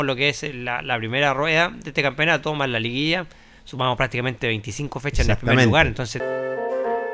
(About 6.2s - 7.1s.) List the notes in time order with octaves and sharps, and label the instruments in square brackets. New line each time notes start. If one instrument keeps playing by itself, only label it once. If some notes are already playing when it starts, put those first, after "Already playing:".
Already playing: [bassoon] C3 [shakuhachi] A4
[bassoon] A#3
[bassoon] C4 [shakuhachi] G4
[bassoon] A#3 [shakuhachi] A4